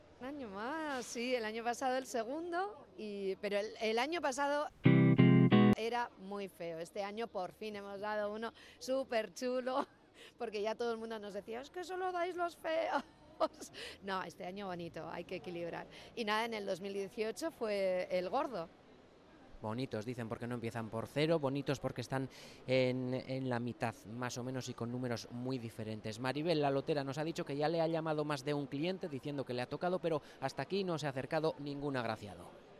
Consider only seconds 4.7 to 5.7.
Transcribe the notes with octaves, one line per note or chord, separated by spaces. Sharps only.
C3 E3 G3
C3 F3 G#3
B2 G#3 B3 D#4 F#4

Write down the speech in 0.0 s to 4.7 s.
Un año más, sí, el año pasado el segundo, y, pero el, el año pasado